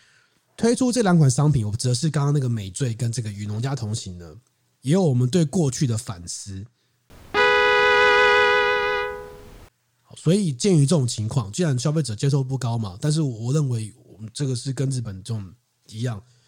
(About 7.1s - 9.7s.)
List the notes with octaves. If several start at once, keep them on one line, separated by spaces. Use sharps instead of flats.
G#4 B4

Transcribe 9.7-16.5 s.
所以鉴于这种情况，既然消费者接受不高嘛，但是我认为我们这个是跟日本这种一样，